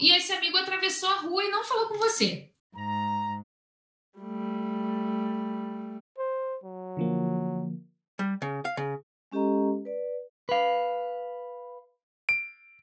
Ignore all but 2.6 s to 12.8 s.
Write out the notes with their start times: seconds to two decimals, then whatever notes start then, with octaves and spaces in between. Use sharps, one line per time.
2.76 G#2 A#5
4.19 G3 A3
6.19 C5
6.64 F#3
6.97 D3 F3 A#3
8.19 G3
8.42 C#3
8.65 F5
8.77 C#3
9.32 G#3 C#4 G4 A4 D#5 A#5
9.85 B4 D5
10.49 B4 F5
12.29 D7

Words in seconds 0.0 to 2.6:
e esse amigo atravessou a rua e não falou com você.